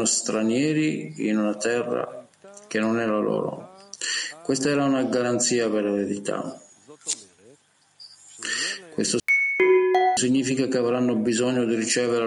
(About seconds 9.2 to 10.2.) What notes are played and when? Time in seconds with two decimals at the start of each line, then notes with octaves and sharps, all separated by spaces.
9.28 C#7
9.60 F#4
9.95 F#5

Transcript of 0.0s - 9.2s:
stranieri in una terra che non la loro questa era una garanzia per l'eredità. Questo